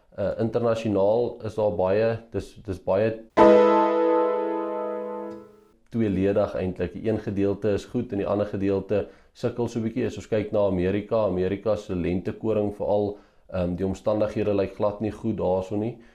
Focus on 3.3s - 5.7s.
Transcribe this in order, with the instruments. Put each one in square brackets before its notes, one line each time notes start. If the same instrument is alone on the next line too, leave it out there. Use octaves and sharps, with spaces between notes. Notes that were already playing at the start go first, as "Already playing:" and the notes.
[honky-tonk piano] G#3 E4 A4 B4 D#5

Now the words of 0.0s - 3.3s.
uh, internasionaal is daar baie dis dis baie